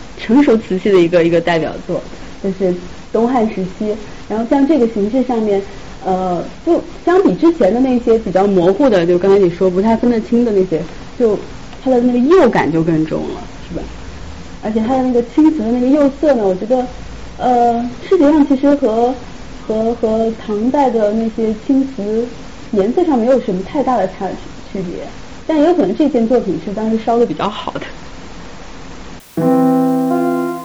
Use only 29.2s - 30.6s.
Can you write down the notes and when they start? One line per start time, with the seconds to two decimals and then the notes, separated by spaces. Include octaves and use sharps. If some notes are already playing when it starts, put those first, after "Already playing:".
29.37 E3 C4
30.10 F4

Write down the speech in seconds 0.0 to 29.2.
成熟瓷器的一个一个代表作，就是东汉时期。然后像这个形式上面，呃，就相比之前的那些比较模糊的，就刚才你说不太分得清的那些，就。它的那个釉感就更重了，是吧？而且它的那个青瓷的那个釉色呢，我觉得，呃，视觉上其实和和和唐代的那些青瓷颜色上没有什么太大的差区别，但也有可能这件作品是当时烧的比较好的。